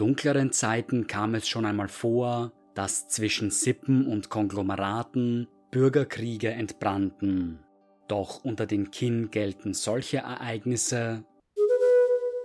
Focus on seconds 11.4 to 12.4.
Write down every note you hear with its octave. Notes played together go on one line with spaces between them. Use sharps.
G#4
B4
B4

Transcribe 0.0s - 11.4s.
dunkleren Zeiten kam es schon einmal vor, dass zwischen Sippen und Konglomeraten Bürgerkriege entbrannten. Doch unter den Kin gelten solche Ereignisse